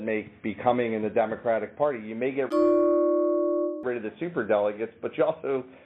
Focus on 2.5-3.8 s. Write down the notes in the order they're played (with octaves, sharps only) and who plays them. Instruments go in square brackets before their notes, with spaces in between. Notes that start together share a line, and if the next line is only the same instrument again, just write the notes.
[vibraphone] D#4 F4 D5 C#6